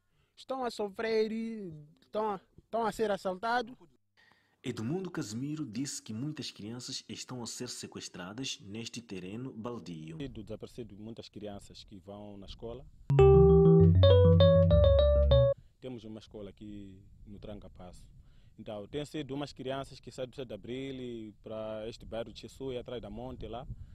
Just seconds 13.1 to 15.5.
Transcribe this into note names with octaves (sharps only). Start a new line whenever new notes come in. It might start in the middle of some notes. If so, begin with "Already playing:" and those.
Already playing: C#3
D2 G4
E3
E3
E3
F#2
F#2
C#5
F#2 B4
E3
E3 C#5
F#2
C#2 D5
C#2 C#5
C#2 D5
C#2
B2 C#5